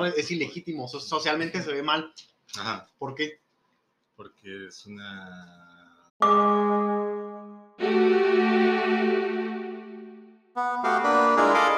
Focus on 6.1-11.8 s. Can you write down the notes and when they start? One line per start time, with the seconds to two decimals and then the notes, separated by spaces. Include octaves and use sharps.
6.22 G#3 D6
7.80 A3 F#4 G4
10.56 B3
10.84 A3 B3 F#4 G4 F5
11.04 A#3 D4 B4
11.37 G#3 D4 E4 F4 G#4 A#4
11.54 F4 A4 D#5 F5 B5 D6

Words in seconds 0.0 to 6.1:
Es ilegítimo, so- socialmente se ve mal. Ajá, ¿Por qué? porque es una...